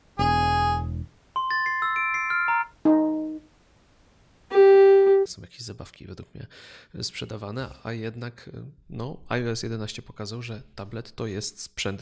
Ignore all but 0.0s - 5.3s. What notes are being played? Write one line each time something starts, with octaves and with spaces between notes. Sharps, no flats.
E1 G#4
C6
A6
C7
E6
D7
C7
F6
A#5
D#4
G4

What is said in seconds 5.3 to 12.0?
Są jakieś zabawki według mnie sprzedawane, a jednak no, iOS 11 pokazał, że tablet to jest sprzęt